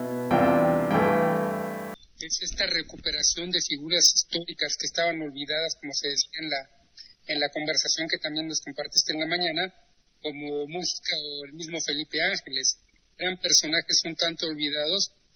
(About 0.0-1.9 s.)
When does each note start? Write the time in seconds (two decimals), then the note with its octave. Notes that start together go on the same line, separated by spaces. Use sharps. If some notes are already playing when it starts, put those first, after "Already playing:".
Already playing: B2 B3 E4
0.31 E2 C3 G3 D4 F4 G5
0.90 G2 E3 A3 G5